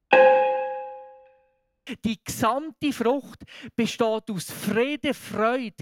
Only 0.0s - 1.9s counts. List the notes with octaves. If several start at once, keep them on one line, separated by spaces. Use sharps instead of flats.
C5 G#5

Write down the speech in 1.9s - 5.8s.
Die gesamte Frucht besteht aus Friede, Freude,